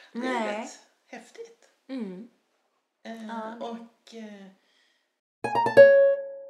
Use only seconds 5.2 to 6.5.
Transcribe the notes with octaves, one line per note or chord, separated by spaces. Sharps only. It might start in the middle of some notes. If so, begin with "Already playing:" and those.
G#5
A#5
A5
C#5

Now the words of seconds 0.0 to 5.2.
Det är Nej. rätt häftigt. Mm. Eh, Ja, och eh,